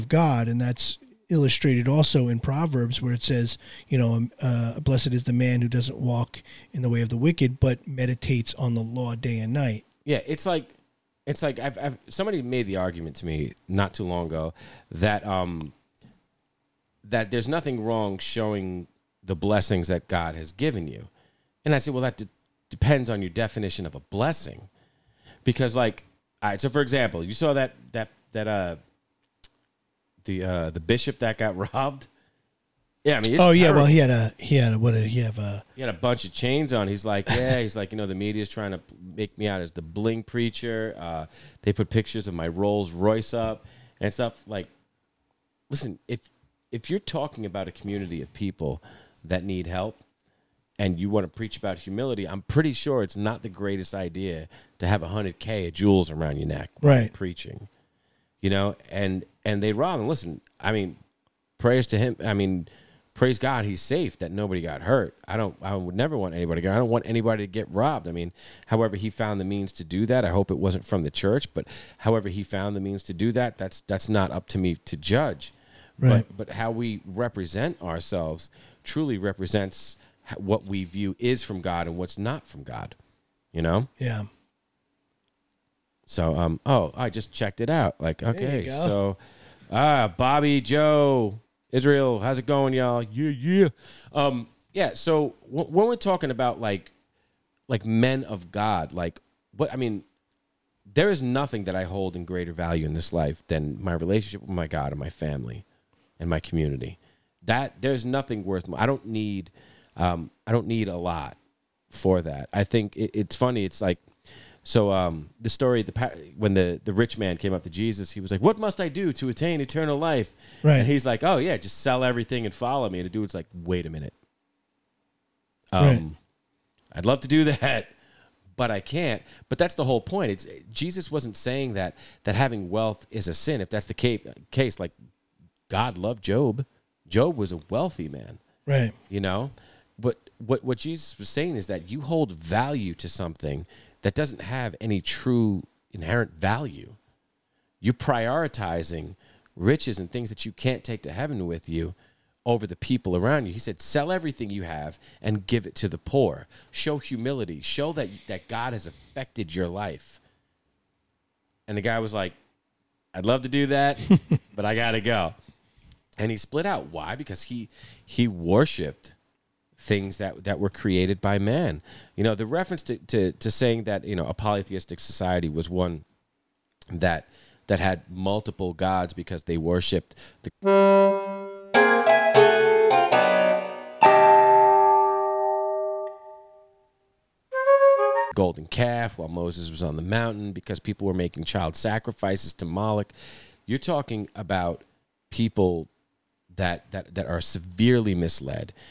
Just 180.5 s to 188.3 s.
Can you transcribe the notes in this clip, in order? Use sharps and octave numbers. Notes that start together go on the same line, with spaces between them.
G3
A#3 C4 G#4
E5 G#5
A3 F#4 G#4 A4
C4 F4
F#3 B3 D4 D#4
G4 D#5 G5 A5
C5
C#5
C#5
G#4
A#5